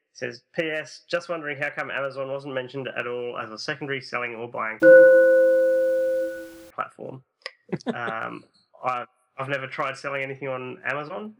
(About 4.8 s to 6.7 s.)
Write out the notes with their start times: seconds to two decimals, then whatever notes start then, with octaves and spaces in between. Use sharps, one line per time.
4.82 E4 C5 F#6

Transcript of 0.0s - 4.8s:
says, "P.S. Just wondering how come Amazon wasn't mentioned at all as a secondary selling or buying